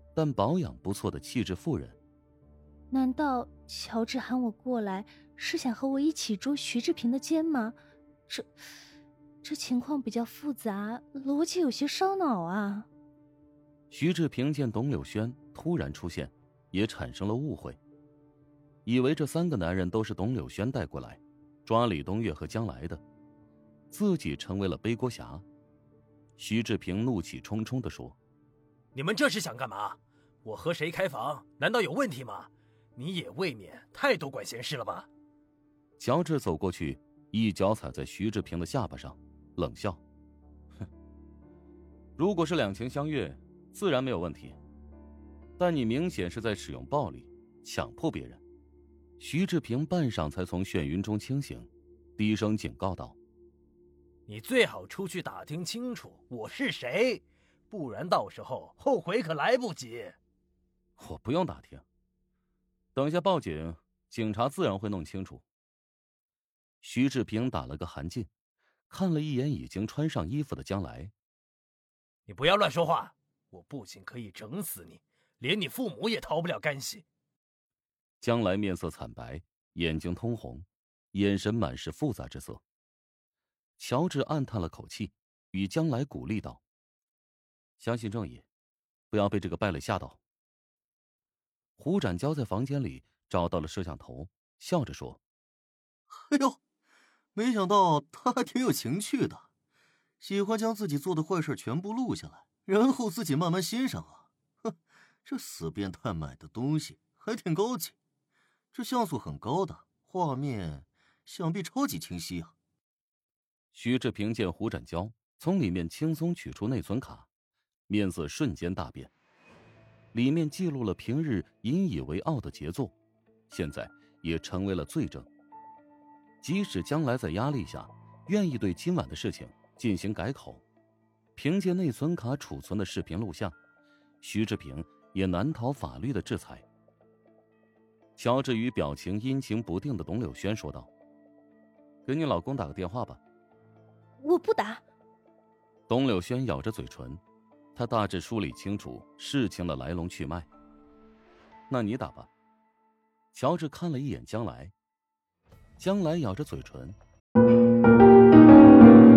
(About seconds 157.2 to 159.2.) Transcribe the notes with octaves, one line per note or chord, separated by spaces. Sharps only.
A#2 B4
A#2 A#4
G4
A#2 D#4
C#4
B3
A#2 A#3